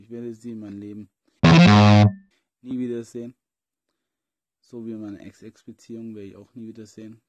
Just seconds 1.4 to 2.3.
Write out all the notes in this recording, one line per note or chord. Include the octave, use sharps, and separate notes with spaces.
E2
E3
F3
G#2